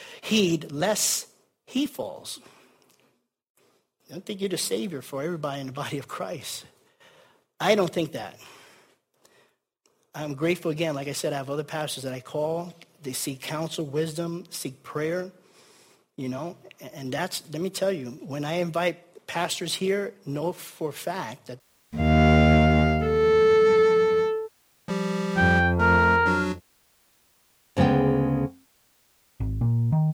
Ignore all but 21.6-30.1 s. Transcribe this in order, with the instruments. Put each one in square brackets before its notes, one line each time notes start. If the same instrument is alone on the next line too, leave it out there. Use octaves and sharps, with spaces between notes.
[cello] D#2 F5
A4
[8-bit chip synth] F3 G3 G4
[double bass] F2 [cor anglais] G5
[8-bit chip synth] A3 [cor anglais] A#4 [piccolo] F6
[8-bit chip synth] F#3 D4 F#4
[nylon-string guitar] D2 C#3 G#3 B3 G5
[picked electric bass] G#1
A#2
D#3